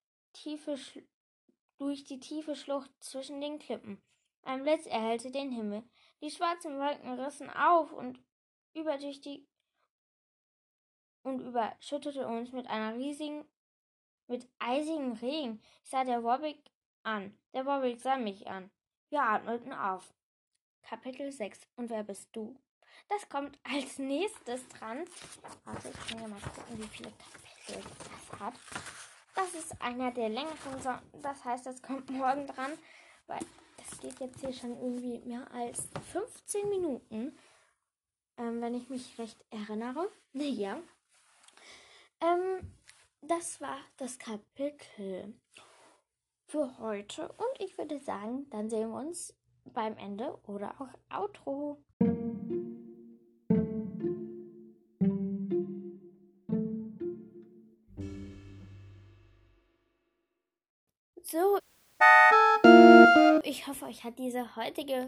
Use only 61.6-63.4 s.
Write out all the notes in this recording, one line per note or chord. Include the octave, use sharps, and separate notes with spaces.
D#5 F#5 A5
A4 G#5
A#3 E4 F4 F5 F6
D#4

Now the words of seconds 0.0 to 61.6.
tiefe, durch die tiefe Schlucht zwischen den Klippen. Ein Blitz erhellte den Himmel. Die schwarzen Wolken rissen auf und über durch die und überschüttete uns mit einer riesigen mit eisigem Regen. Sah der Warwick an. Der Warwick sah mich an. Wir atmeten auf. Kapitel 6. Und wer bist du? Das kommt als nächstes dran. Warte, ich kann ja mal gucken, wie viele Kapitel das hat. Das ist einer der längeren. So das heißt, das kommt morgen dran, weil das geht jetzt hier schon irgendwie mehr als 15 Minuten. Ähm, wenn ich mich recht erinnere. Naja. Ähm, das war das Kapitel für heute und ich würde sagen, dann sehen wir uns beim Ende oder auch Outro. So,